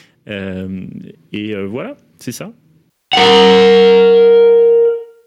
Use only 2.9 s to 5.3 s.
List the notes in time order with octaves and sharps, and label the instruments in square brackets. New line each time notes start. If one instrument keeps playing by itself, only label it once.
[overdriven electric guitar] A#4 F#5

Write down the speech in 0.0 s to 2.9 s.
Euh, et voilà, c'est ça.